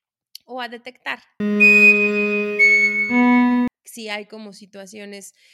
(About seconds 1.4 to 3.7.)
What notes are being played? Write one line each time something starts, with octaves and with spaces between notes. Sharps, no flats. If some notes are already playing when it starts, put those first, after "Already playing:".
Already playing: G#3
D#7
C#7
B3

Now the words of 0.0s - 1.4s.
o a detectar